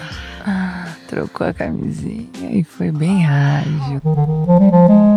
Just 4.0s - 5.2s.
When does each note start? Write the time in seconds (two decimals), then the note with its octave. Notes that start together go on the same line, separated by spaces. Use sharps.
4.04 D#3
4.15 D3
4.26 D#3
4.47 F3
4.59 G3
4.71 F3
4.88 G#3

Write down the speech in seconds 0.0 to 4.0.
Ah, trocou a camisinha e foi bem ágil